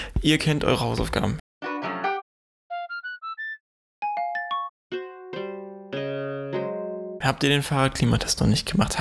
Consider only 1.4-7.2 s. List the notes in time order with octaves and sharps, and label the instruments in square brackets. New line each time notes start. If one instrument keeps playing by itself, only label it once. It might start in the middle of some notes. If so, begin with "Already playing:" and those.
[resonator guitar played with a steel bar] D4 F#4 B4
C3 F3 F#3 G#3 A3 C#4
G4 F#5 G5
[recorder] F5
F6
F#6
E6
A6
[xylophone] G#5
F5
A6
C#6
[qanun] F#4 C5
G3 C5
C#3 D#5
F#3 G#3 C5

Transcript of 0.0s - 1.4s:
Ihr kennt eure Hausaufgaben.